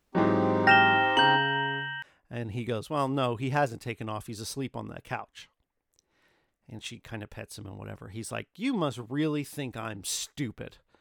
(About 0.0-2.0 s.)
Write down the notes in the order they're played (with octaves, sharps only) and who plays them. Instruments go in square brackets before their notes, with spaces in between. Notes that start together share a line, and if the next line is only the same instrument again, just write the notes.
[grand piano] G#2 E3 F#3 [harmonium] C4 D#4 G4
[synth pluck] G5 F6 [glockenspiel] A#6 E7 G7
[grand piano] C#3 [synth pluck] A#5 [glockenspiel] G6 F#7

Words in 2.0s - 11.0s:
And he goes, Well, no, he hasn't taken off. He's asleep on the couch. And she kind of pets him and whatever. He's like, You must really think I'm stupid.